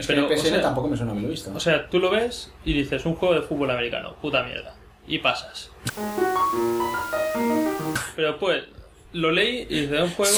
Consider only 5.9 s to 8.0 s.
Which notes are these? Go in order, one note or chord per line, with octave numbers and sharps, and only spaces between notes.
G#3
F#4
C#6
A#2
B5
F6
D#5
A#3
D#4
G4
D#3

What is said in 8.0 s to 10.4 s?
Pero pues, lo leí y dices, un juego...